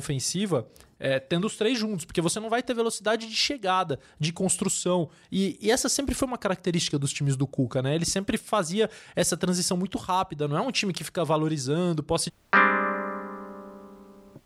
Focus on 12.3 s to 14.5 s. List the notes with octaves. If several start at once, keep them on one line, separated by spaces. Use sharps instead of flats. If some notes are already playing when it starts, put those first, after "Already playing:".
G3 G#3 C4 D4